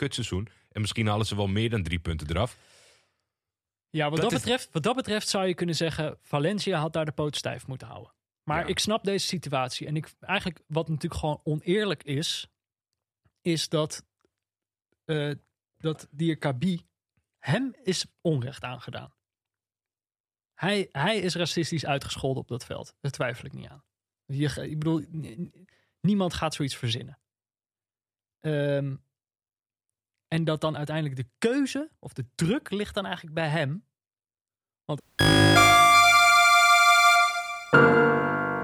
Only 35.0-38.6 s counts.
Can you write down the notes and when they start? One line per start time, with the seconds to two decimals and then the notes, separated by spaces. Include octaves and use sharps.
35.19 G#1 G#6
35.56 F5 D6
37.73 G1 A#3 E6 F6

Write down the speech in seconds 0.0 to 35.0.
kutseizoen. En misschien halen ze wel meer dan drie punten eraf. Ja, wat Dat dat, is- betreft, wat dat betreft zou je kunnen zeggen... Valencia had daar de poot stijf moeten houden. Maar Ja. ik snap deze situatie. En ik, eigenlijk wat natuurlijk gewoon oneerlijk is... is dat, eh dat Diakabi hem is onrecht aangedaan. Hij, hij is racistisch uitgescholden op dat veld. Daar twijfel ik niet aan. Je, ik bedoel, niemand gaat zoiets verzinnen. Ehm, en dat dan uiteindelijk de keuze of de druk ligt dan eigenlijk bij hem. Want